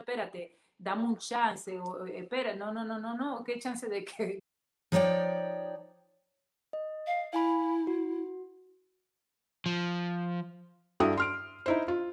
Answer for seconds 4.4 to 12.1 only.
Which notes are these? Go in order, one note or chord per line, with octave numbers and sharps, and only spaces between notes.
F3 D#4 C#5 D5 G5
D#5
F5
E4 F5 G#5 B5
F#4
F3
G2 E4 F#4 A4 G5 D#6
C6 F6 D7
D#4 E4 C5
F4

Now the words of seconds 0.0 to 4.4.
espérate, dame un chance, o espera, no, no, no, no, no, qué chance de que